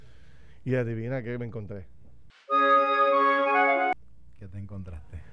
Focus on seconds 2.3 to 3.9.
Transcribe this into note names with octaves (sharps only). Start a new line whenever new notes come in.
C#4 G#4 C#5 D#6
C#4 G#4 C#5
C#4 G#4 C#5 C#6
C#4 G#4 C#5 G#5
F#5
F5
F4 F#5